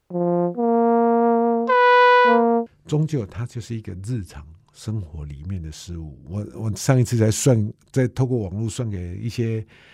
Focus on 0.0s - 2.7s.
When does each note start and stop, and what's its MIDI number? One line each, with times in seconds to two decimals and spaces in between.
0.12 0.48 53
0.57 1.67 58
1.69 2.41 71
2.26 2.59 58